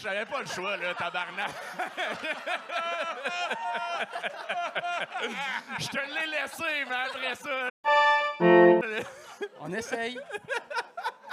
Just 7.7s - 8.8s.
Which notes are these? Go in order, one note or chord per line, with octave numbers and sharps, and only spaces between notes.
D5 A5 D6
F3 A3 A#5